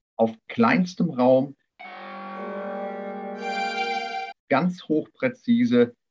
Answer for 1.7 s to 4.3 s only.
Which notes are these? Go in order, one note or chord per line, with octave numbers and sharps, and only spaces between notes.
G3 F#5
G#3 A#3 F#4 D5
A#4 F5 G5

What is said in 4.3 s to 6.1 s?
ganz hochpräzise